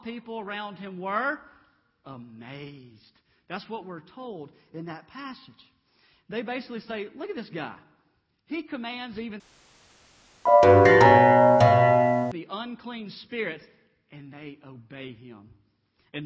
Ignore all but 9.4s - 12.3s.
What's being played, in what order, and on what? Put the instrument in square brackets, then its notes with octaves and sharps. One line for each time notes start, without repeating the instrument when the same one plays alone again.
[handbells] D5 F5 B5
[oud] G2 [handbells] F#4 B4
[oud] F3 [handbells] A6 A#6 C7
[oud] B2 [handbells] C#5 G#5 A#5
[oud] B2 [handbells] F5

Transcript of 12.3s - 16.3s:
the unclean spirits, and they obey him. And